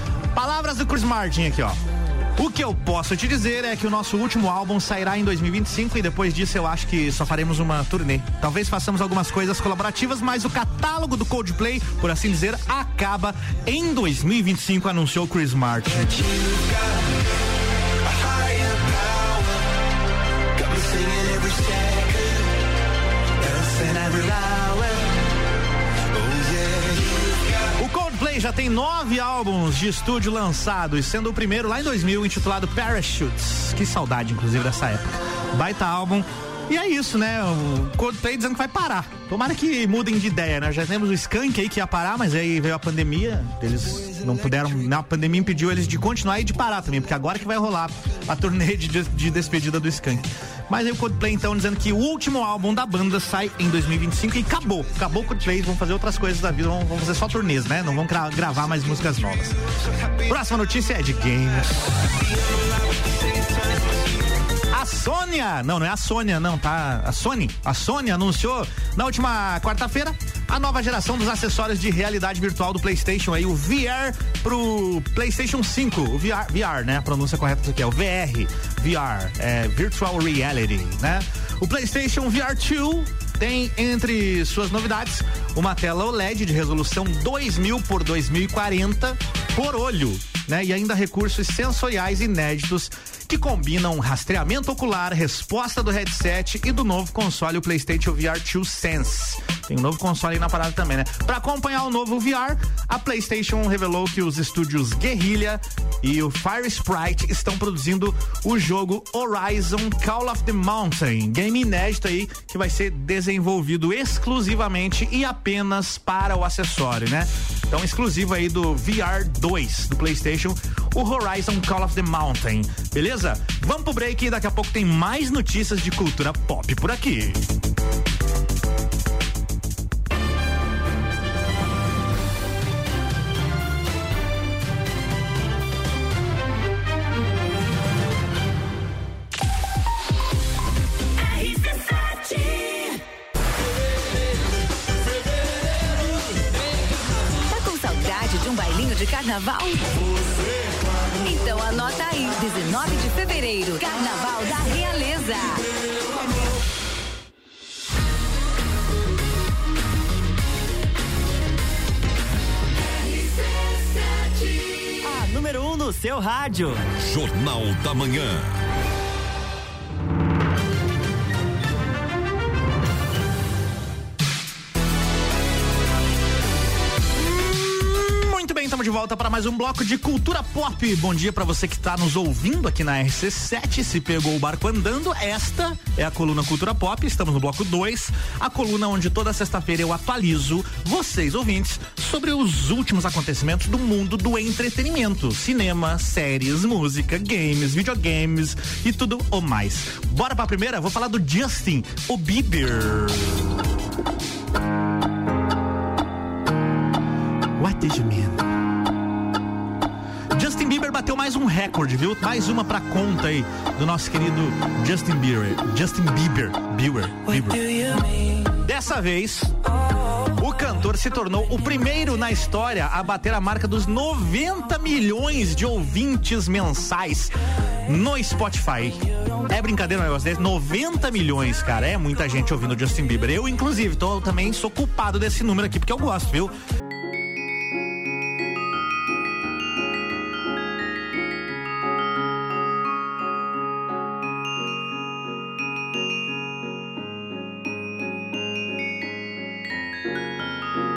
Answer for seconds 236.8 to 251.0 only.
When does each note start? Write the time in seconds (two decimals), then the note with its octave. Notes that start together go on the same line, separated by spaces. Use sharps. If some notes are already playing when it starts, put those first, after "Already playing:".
Already playing: C#3 F#3 C#4
236.91 B6
237.03 F#3 C#4 F4
237.13 C#7
237.36 C#3 D#7
237.48 C#7
237.61 D#7
237.71 F#3 C#4 F4
238.04 C#3 D#7
238.22 D#7
238.39 F#3 C#4 F4 B6
238.56 D#6
238.73 D#2 F6
238.91 D#7
239.07 D#3 G#3 C#4 F4 D#7
239.25 B6
239.42 D#2 D#7
239.60 F7
239.76 D#3 G#3 C#4 F4 D#7
239.94 B6
240.10 D#2 B6
240.33 F6
240.45 D#3 G#3 C#4 F4
240.57 G#6
240.79 D#2 A#6
240.96 B6
241.13 D#3 G#3 C#4 F4 C#7
241.31 B6
241.48 C#3 B6
241.66 D#6
241.82 G#3 C#4 F#4 D#6
241.99 F6
242.16 C#3 F6
242.50 G#3 C#4 F#4 D#6
242.85 C#3 C#6
243.19 G#3 C#4 F#4 D#6
243.54 C#3 D#6
243.88 G#3 C#4 F#4
244.22 C#3 D#7
244.45 F7
244.57 F#3 A#3
244.67 D#7
244.91 C#3
245.24 F#3 A#3
245.59 C#3 D#7
245.76 D#7
245.94 F#3 A#3 F7
246.10 D#7
246.27 C#3
246.62 F#3 A#3
246.97 G#2
247.30 F#3 C#4
247.65 G#2 D#7
247.99 F#3 C#4 D#7
248.33 G#2 F7
248.56 D#7
248.68 F#3 C#4
248.79 C#7
249.02 G#2 B6
249.37 F#3 C#4
249.65 B6
249.70 F2 A#6
249.93 G#6
250.05 C#3 F#3 A#3 F4
250.15 F#6
250.39 F2 F6
250.62 D#6
250.74 C#3 F#3 A#3 F4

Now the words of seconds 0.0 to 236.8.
Palavras do Chris Martin aqui, ó. O que eu posso te dizer é que o nosso último álbum sairá em 2025 e depois disso eu acho que só faremos uma turnê. Talvez façamos algumas coisas colaborativas, mas o catálogo do Coldplay, por assim dizer, acaba em 2025, anunciou Chris Martin. Já tem nove álbuns de estúdio lançados, sendo o primeiro lá em 2000 intitulado Parachutes. Que saudade, inclusive, dessa época. Baita álbum. E é isso, né? O Coldplay dizendo que vai parar. Tomara que mudem de ideia, né? Já temos o Skank aí que ia parar, mas aí veio a pandemia. Eles não puderam. Na pandemia impediu eles de continuar e de parar também, porque agora que vai rolar a turnê de, de despedida do Skank. Mas aí o Coldplay então dizendo que o último álbum da banda sai em 2025 e acabou. Acabou o Coldplay, vão fazer outras coisas da vida, vão, vão fazer só turnês, né? Não vão gra gravar mais músicas novas. Próxima notícia é de games. Sônia, não, não é a Sônia, não, tá? A Sony, a Sony anunciou na última quarta-feira a nova geração dos acessórios de realidade virtual do PlayStation aí, o VR pro PlayStation 5, o VR, VR, né? A pronúncia correta aqui é o VR, VR, é Virtual Reality, né? O PlayStation VR 2 tem entre suas novidades uma tela OLED de resolução 2000 por 2040 por olho, né? E ainda recursos sensoriais inéditos que combinam rastreamento ocular, resposta do headset e do novo console, o PlayStation VR 2 Sense. Tem um novo console aí na parada também, né? Para acompanhar o novo VR, a PlayStation revelou que os estúdios Guerrilla e o Fire Sprite estão produzindo o jogo Horizon Call of the Mountain, game inédito aí que vai ser desenvolvido exclusivamente e apenas para o acessório, né? Então exclusivo aí do VR 2 do PlayStation, o Horizon Call of the Mountain. Beleza? Vamos pro break e daqui a pouco tem mais notícias de cultura pop por aqui. De carnaval? Então anota aí, 19 de fevereiro, Carnaval da Realeza. A número 1 um no seu rádio. Jornal da Manhã. De volta para mais um bloco de cultura pop. Bom dia para você que está nos ouvindo aqui na RC7. Se pegou o barco andando, esta é a coluna Cultura Pop. Estamos no bloco 2, a coluna onde toda sexta-feira eu atualizo vocês ouvintes sobre os últimos acontecimentos do mundo do entretenimento, cinema, séries, música, games, videogames e tudo o mais. Bora para a primeira? Vou falar do Justin, o Bieber. What did you mean? Mais um recorde, viu? Mais uma pra conta aí do nosso querido Justin Bieber. Justin Bieber. Bieber. Bieber. Dessa vez, cantor se tornou o primeiro na história a bater a marca dos 90 milhões de ouvintes mensais no Spotify. É brincadeira um negócio desse? 90 milhões, cara. É muita gente ouvindo Justin Bieber. Eu, inclusive, tô, também sou culpado desse número aqui, porque eu gosto, viu?